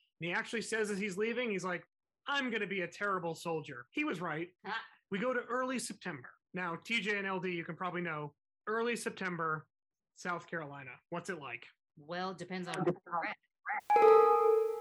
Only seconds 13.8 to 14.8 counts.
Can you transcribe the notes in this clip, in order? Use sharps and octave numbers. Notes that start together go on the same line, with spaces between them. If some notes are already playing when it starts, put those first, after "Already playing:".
G#5
A#4
A4
A#4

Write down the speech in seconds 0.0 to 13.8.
And he actually says as he's leaving, he's like, I'm going to be a terrible soldier. He was right. Ah. We go to early September. Now, TJ and LD, you can probably know early September, South Carolina. What's it like? Well, depends on where we're at.